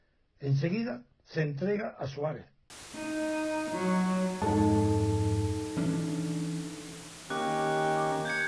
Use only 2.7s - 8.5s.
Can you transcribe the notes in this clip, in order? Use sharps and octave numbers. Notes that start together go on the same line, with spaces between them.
D#4
F#3
F2 G#2 G#3 D#4 A4 A5
E3 C#4 D4
D#3 A#3 C#4 G4 F#6
G6 G#6 C#7